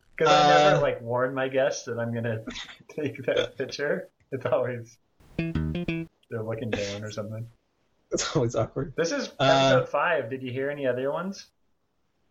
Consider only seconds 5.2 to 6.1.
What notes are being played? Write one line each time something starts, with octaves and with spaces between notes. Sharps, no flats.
E3
D#2
F3
E3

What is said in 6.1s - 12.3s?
they're looking down or something. It's always awkward. This is Uh, episode five. Did you hear any other ones?